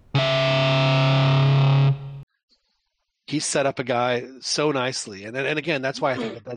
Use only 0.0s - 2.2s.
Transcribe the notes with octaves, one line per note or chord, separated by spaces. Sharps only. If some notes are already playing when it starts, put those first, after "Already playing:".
C#3 E5